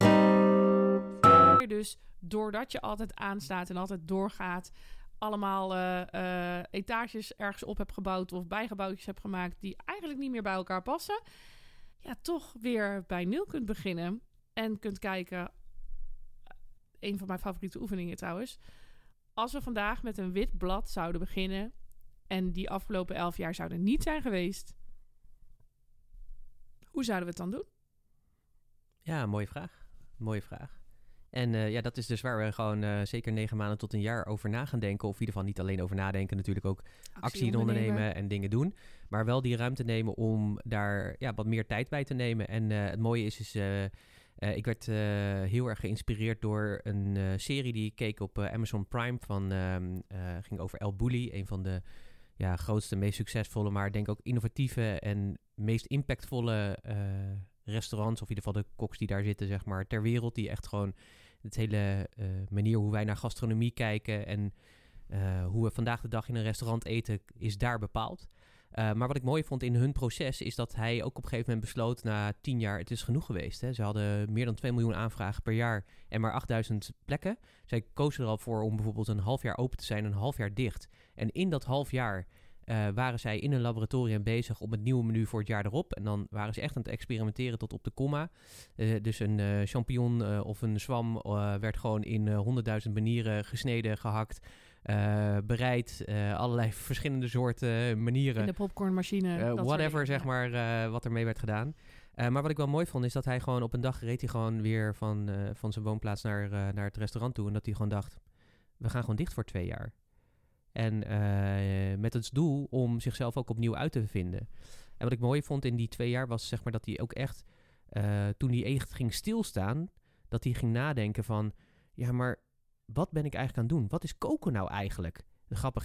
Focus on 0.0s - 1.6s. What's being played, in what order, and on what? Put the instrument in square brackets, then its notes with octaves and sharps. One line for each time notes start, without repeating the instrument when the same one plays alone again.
[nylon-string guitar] G3 C4 D#4
[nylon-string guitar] F#2 E3 C4 [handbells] E6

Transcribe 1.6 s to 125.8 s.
je dus, doordat je altijd aanstaat en altijd doorgaat, allemaal eh, eh, etages ergens op hebt gebouwd of bijgebouwtjes hebt gemaakt die eigenlijk niet meer bij elkaar passen. Ja, toch weer bij nul kunt beginnen en kunt kijken. Een van mijn favoriete oefeningen trouwens. Als we vandaag met een wit blad zouden beginnen en die afgelopen elf jaar zouden niet zijn geweest, hoe zouden we het dan doen? Ja, mooie vraag. Mooie vraag. En eh, ja, dat is dus waar we gewoon eh, zeker negen maanden tot een jaar over na gaan denken. Of in ieder geval niet alleen over nadenken, natuurlijk ook actie ondernemen en dingen doen. Maar wel die ruimte nemen om daar ja, wat meer tijd bij te nemen. En eh, het mooie is, is eh, ik werd heel erg geïnspireerd door een serie die ik keek op Amazon Prime. Van, ehm, eh, ging over El Bulli, een van de ja, grootste, meest succesvolle, maar denk ook innovatieve en meest impactvolle eh, restaurants. Of in ieder geval de koks die daar zitten, zeg maar, ter wereld. Die echt gewoon het hele eh, manier hoe wij naar gastronomie kijken en eh, hoe we vandaag de dag in een restaurant eten, is daar bepaald. Uh, maar wat ik mooi vond in hun proces is dat hij ook op een gegeven moment besloot na tien jaar, het is genoeg geweest. Hè? Ze hadden meer dan 2 miljoen aanvragen per jaar en maar 8000 plekken. Zij kozen er al voor om bijvoorbeeld een half jaar open te zijn en een half jaar dicht. En in dat half jaar uh, waren zij in een laboratorium bezig op het nieuwe menu voor het jaar erop. En dan waren ze echt aan het experimenteren tot op de komma. Uh, dus een champignon of een zwam werd gewoon in honderdduizend manieren gesneden, gehakt, uh, bereid. allerlei verschillende soorten manieren. In de popcornmachine. whatever, zeg maar, uh, wat ermee werd gedaan. Uh, maar wat ik wel mooi vond, is dat hij gewoon op een dag reed hij gewoon weer van, uh, van zijn woonplaats naar, naar het restaurant toe. En dat hij gewoon dacht, we gaan gewoon dicht voor twee jaar. En uh, met het doel om zichzelf ook opnieuw uit te vinden. En wat ik mooi vond in die twee jaar was zeg maar dat hij ook echt, uh, toen hij echt ging stilstaan, dat hij ging nadenken van, ja maar wat ben ik eigenlijk aan het doen? Wat is koken nou eigenlijk? Grappig